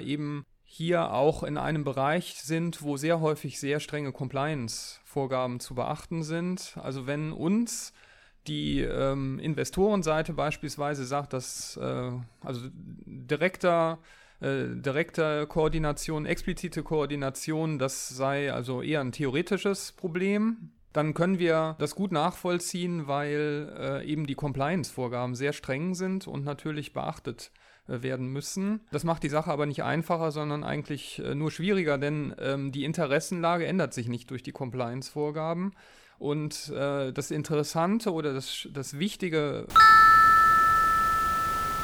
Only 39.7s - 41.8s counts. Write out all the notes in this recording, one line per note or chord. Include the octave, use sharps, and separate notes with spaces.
E6 A6